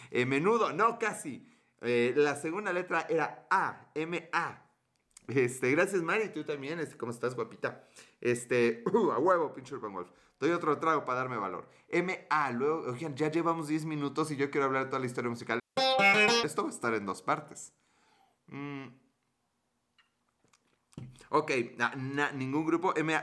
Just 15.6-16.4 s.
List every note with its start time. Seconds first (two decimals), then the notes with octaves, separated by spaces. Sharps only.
15.77 C4
15.99 G3
16.14 G#3
16.28 A#3